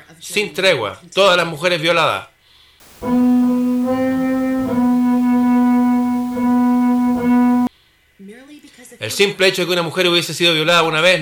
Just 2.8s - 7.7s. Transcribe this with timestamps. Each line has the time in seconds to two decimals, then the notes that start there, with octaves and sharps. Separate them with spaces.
3.02 B3
3.44 B3
3.85 C4
4.68 B3
6.33 B3
7.17 B3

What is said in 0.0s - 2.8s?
Sin tregua, todas las mujeres violadas.